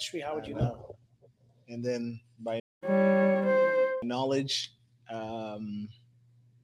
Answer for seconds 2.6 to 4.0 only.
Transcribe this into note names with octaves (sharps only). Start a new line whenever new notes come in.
G3 C#5
C5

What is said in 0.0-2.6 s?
tree? How would you know? And then by